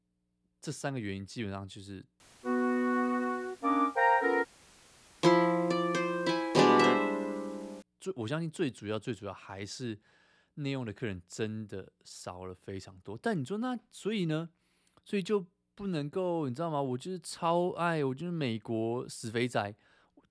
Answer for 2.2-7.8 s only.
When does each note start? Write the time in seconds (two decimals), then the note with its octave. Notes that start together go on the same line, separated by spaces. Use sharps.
2.45 B3 F#4
3.63 A#3 C#4 D4 A#4 D#5 D6
3.96 A#4 C5 F5 G5 A#5
4.21 B3 C#4 F4 A4 A#4
5.23 F3 E4 C6
5.70 D5
5.95 C5
6.26 E4 G#5
6.55 B2 G3 G#3 D4
6.79 C5 E5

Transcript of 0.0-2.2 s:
这三个原因基本上就是